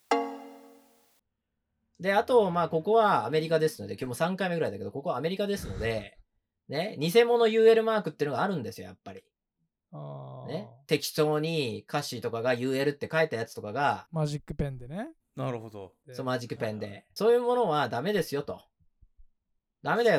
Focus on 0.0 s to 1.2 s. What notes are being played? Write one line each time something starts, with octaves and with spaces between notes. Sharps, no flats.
A#3 C#4 F5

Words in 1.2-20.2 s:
で、あと、まあここはアメリカですので、今日も3回目ぐらいだけど、ここはアメリカですので、ね、偽物 UL マークっていうのがあるんですよ、やっぱり。ね、適当に歌詞とかが UL って書いたやつとかが、マジックペンでね。なるほど。そう、マジックペンで。そういうものはダメですよと。ダメだよ。